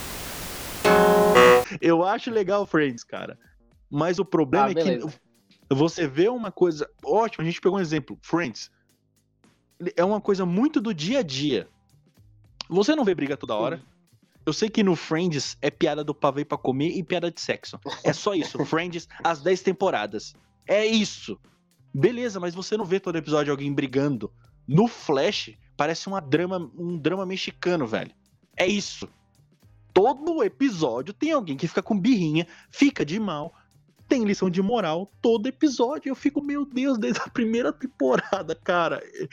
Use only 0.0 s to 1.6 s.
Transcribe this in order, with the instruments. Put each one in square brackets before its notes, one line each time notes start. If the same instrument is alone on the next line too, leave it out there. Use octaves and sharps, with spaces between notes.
[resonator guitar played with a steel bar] F2 F#3 [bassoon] G#3
[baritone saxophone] B2 [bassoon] B3